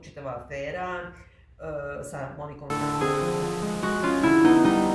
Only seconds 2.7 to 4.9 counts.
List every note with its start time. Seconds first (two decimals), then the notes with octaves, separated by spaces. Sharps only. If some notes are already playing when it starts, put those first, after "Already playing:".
Already playing: A2 D3 A4
2.81 D3
3.01 C4 G#4
3.21 F3
3.42 F3
3.62 G#3
3.82 G#3 F#4
4.03 C#4 F4
4.23 D3 E4
4.44 B3 D#4
4.64 G3 D#4